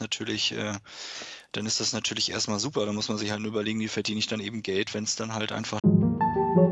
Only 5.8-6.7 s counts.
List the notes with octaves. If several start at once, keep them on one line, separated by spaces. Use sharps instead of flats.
G#2 D#3 F3 F#3 G#3
D#2 A#3
A5
G4
F3 F#3 G#4 C#5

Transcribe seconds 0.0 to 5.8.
natürlich, äh, dann ist das natürlich erstmal super. Da muss man sich halt nur überlegen, wie verdiene ich dann eben Geld, wenn es dann halt einfach